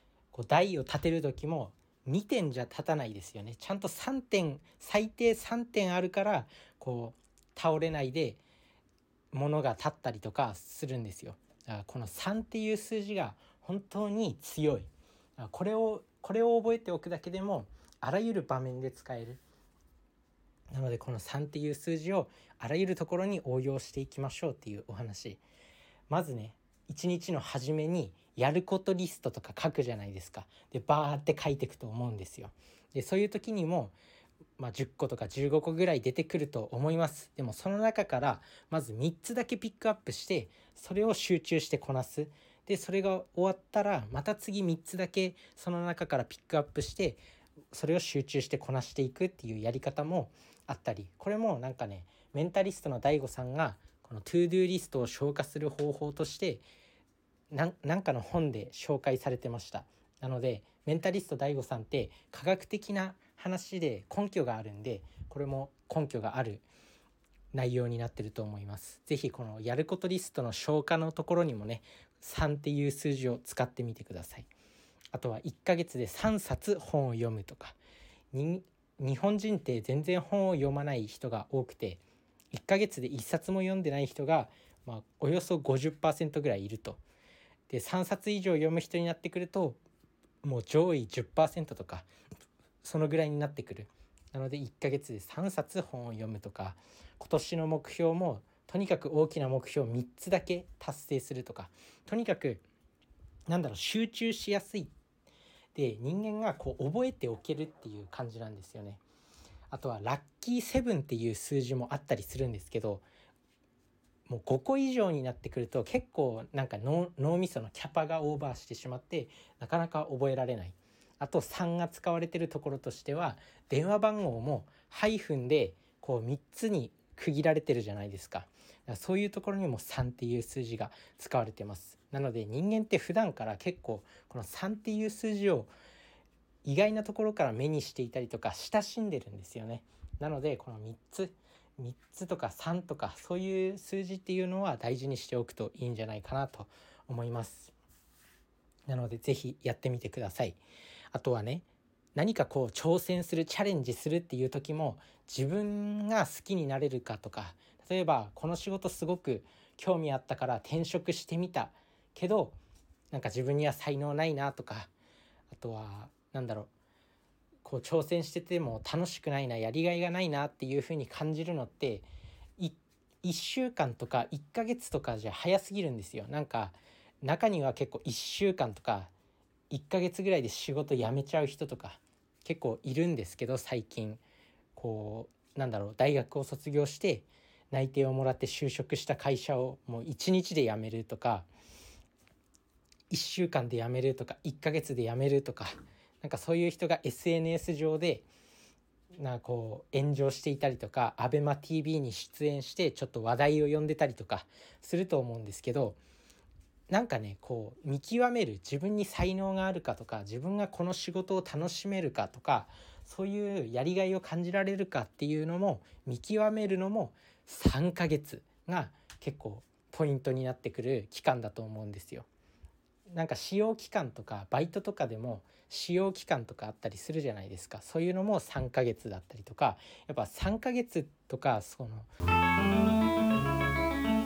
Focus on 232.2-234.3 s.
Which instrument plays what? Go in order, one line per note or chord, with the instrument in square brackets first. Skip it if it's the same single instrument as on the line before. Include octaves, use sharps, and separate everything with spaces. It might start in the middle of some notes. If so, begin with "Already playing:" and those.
Already playing: [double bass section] F2
[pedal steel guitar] A4
C#5
G3
A3
A3
E4
A3
[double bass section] C#2 C#3 [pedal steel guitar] C#5
[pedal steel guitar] E4
C#5
E4
C#4
A3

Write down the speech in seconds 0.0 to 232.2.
こう台を立てる時も 2点じゃ立たないですよね。ちゃんと3点最低3点あるからこう倒れないで 物が立ったりとかするんですよ。だからこの3っていう数字が本当に強い。これをこれを覚えておくだけでもあらゆる場面で使える。なのでこの3っていう数字をあらゆるところに応用していきましょうっていうお話。まずね一日の初めにやることリストとか書くじゃないですか。でバーって書いていくと思うんですよ。でそういう時にも まあ、10個とか15個ぐらい出てくると思います。でもその中からまず3つだけピックアップしてそれを集中してこなす。でそれが終わったらまた次3つだけその中からピックアップして それを集中してこなしていくっていうやり方も あったりこれもなんかねメンタリストの DAIGO さんがこの ToDo リストを消化する方法として なんかの本で紹介されてました。なのでメンタリスト DAIGO さんって科学的な話で根拠があるんでこれも根拠がある 内容になってると思います。是非このやることリストの消化のところにもね 3っていう数字を使ってみてください。あとは1ヶ月で3冊本を読むとか 日本人って全然本を読まない人が多くて 1ヶ月で1冊も読んでない人が、まあ、およそ50%ぐらいいると。で3冊以上読む人になってくると もう上位10%とか そのぐらいになってくる。なので1ヶ月で3冊本を読むとか 今年の目標もとにかく大きな目標3つだけ達成するとか とにかくなんだろう集中しやすいで人間がこう覚えておけるっていう感じなんですよね。あとはラッキーセブンっていう数字もあったりするんですけど もう5個以上になってくると結構なんか脳みそのキャパがオーバーしてしまってなかなか覚えられない。あと3が使われてるところとしては 電話番号もハイフンでこう3つに区切られてるじゃないですか。かそういうところにも3っていう数字が使われてます。なので人間って普段から結構この3っていう数字を 意外なところから目にしていたりとか親しんでるんですよね。なのでこの3つ 3つとか3とかそういう数字っていうのは大事にしておくといいんじゃないかなと 思いますなので是非やってみてください。あとはね何かこう挑戦するチャレンジするっていう時も自分が好きになれるかとか例えばこの仕事すごく興味あったから転職してみたけどなんか自分には才能ないなとかあとは何だろうこう挑戦してても楽しくないなやりがいがないなっていうふうに感じるのって 1週間とか1ヶ月とかじゃ早すぎるんですよ。なんか 中には結構1週間とか 1ヶ月ぐらいで仕事辞めちゃう人とか 結構いるんですけど最近こうなんだろう大学を卒業して 内定をもらって就職した会社をもう1日で辞めるとか 1週間で辞めるとか1ヶ月で辞めるとか なんかそういう人が SNS 上で なんかこう炎上していたりとか ABEMATV に出演してちょっと話題を呼んでたりとか すると思うんですけどなんかねこう見極める自分に才能があるかとか自分がこの仕事を楽しめるかとかそういうやりがいを感じられるかっていうのも見極めるのも 3ヶ月が結構ポイントになってくる期間だと思うんですよ。なんか使用期間とかバイトとかでも使用期間とかあったりするじゃないですか。そういうのも3ヶ月だったりとか やっぱ3ヶ月とかその